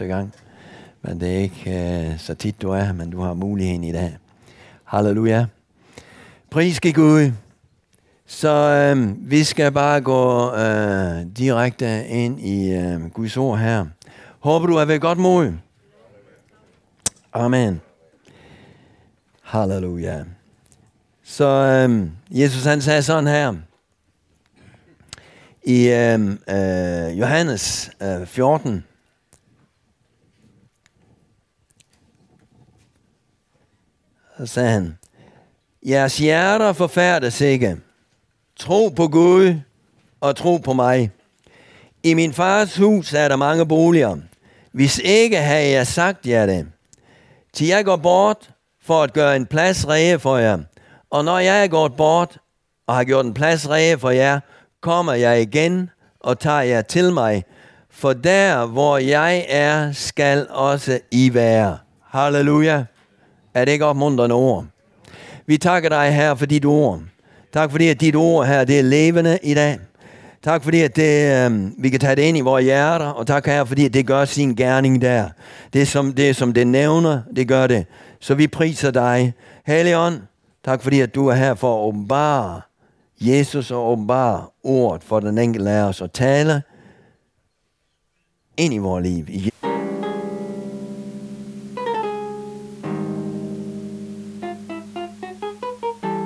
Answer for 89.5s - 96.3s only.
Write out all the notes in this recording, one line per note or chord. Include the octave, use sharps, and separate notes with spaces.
C#2 C#3 E3 G3 A#4
G#4
B4
A#4
A4
G#4
G#2 D#3 G3
F4
E4
F4
F#4
G#4
B4
A#4
E3 G3 A4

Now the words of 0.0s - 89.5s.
gang, men det er ikke øh, så tit, du er her, men du har muligheden i dag. Halleluja. Pris Gud. Så øh, vi skal bare gå øh, direkte ind i øh, Guds ord her. Håber du er ved godt mod. Amen. Halleluja. Så øhm, Jesus han sagde sådan her. I øhm, øh, Johannes øh, 14. Så sagde han. Jeres hjerter forfærdes ikke. Tro på Gud og tro på mig. I min fars hus er der mange boliger. Hvis ikke havde jeg sagt jer det. Til jeg går bort for at gøre en plads rede for jer. Og når jeg er gået bort og har gjort en plads rede for jer, kommer jeg igen og tager jer til mig. For der, hvor jeg er, skal også I være. Halleluja. Er det ikke opmuntrende ord? Vi takker dig her for dit ord. Tak fordi, at dit ord her, det er levende i dag. Tak fordi, at det, øh, vi kan tage det ind i vores hjerter, og tak her, fordi at det gør sin gerning der. Det som det, som det nævner, det gør det. Så vi priser dig. Helligånd, tak fordi, at du er her for at åbenbare Jesus og åbenbare ordet for den enkelte af os og tale ind i vores liv i